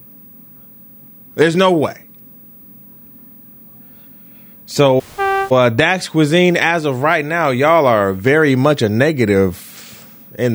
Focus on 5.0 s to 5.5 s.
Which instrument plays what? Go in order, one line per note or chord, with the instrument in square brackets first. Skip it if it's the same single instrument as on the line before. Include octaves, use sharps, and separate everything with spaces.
[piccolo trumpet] G4